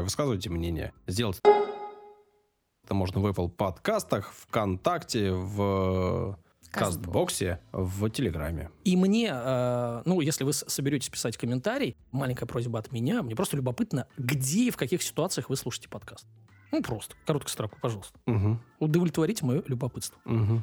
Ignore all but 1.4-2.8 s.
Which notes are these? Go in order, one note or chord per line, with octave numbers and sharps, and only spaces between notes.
G#4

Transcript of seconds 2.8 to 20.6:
это можно в Apple подкастах, ВКонтакте, в Кастбоксе, в Телеграме. И мне, э, ну, если вы соберетесь писать комментарий, маленькая просьба от меня, мне просто любопытно, где и в каких ситуациях вы слушаете подкаст. Ну, просто, короткую строку, пожалуйста. Мгм, Удовлетворите мое любопытство. мгм.